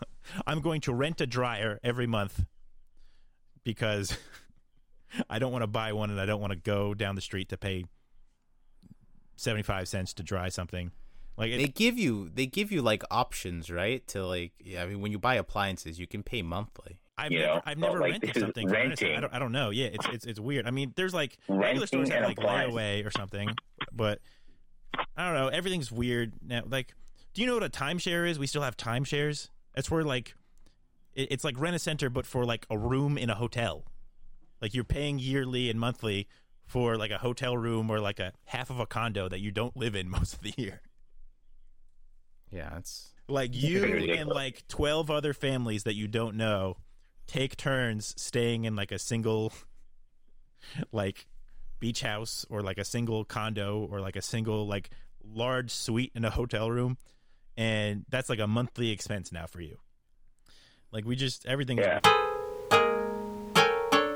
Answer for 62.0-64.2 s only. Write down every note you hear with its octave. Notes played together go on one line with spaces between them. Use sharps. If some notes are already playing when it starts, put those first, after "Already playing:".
G#4 A4 B4 C5
G#3 A#3 G#4 A#4
A4 A#4 C#5 F5 G5 G#5
D4 A4 C#5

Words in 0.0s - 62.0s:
I'm going to rent a dryer every month because I don't want to buy one and I don't want to go down the street to pay 75 cents to dry something. Like They give you they give you like options, right? To like, yeah, I mean, when you buy appliances, you can pay monthly. I've You never, know, I've never like, rented something. from Amazon. I don't, I don't know. Yeah, it's it's it's weird. I mean, there's like regular stores have like appliance. layaway or something, but I don't know. Everything's weird now. Like, do you know what a timeshare is? We still have timeshares. That's where like it, it's like rent a center, but for like a room in a hotel. Like you're paying yearly and monthly for like a hotel room or like a half of a condo that you don't live in most of the year. Yeah, it's Like you and like 12 other families that you don't know take turns staying in like a single like beach house or like a single condo or like a single like large suite in a hotel room and that's like a monthly expense now for you. Like we just everything is Yeah.